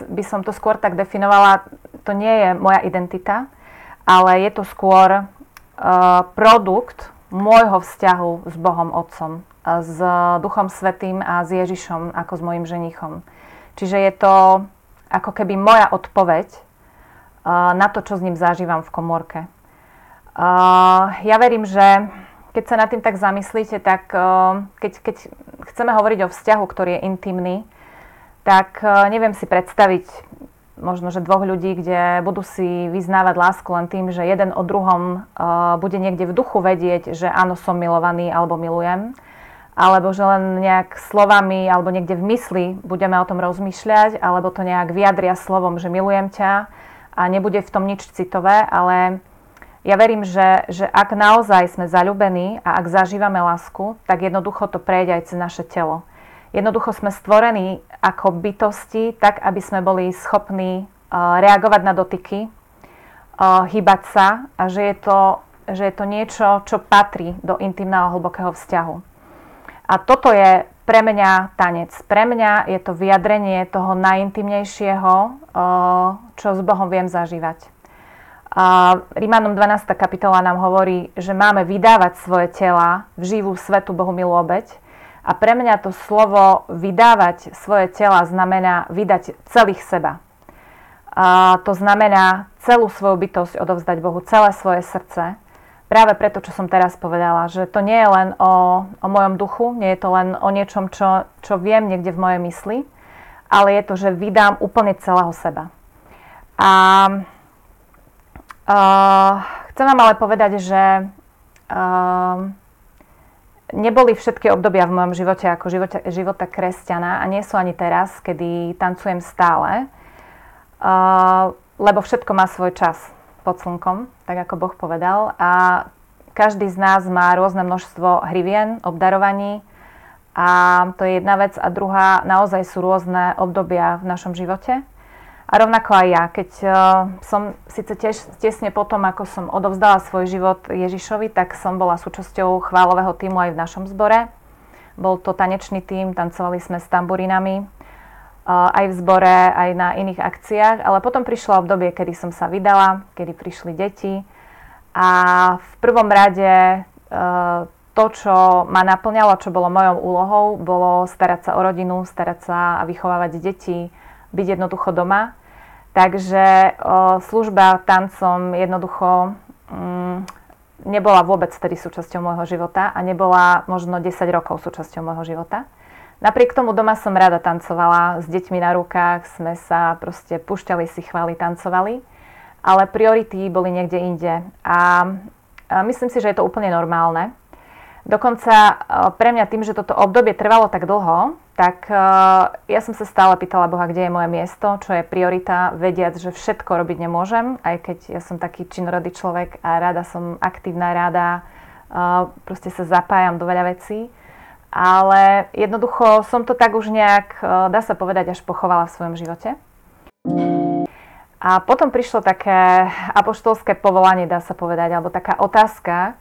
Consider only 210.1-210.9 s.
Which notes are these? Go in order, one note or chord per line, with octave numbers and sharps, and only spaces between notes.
D3 F3 C4